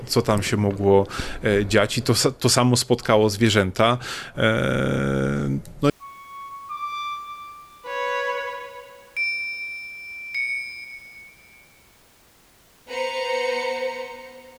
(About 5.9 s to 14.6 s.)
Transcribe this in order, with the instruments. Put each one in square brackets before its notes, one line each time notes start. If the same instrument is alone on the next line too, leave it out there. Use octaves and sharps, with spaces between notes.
[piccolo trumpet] C#6
D6
[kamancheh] B4 C#5
[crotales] D7
C#7
[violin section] B3 B4 C5 A#5 C#7